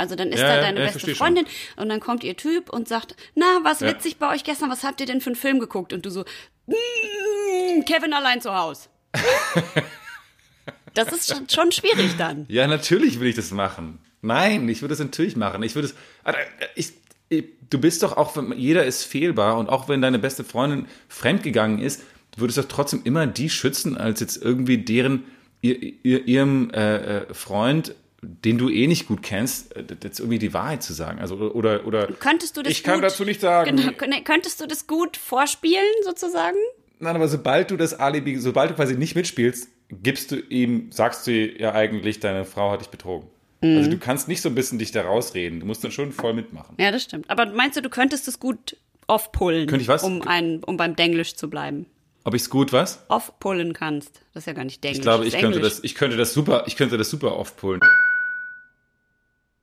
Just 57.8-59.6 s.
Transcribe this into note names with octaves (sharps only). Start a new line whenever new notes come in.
F#6 C#7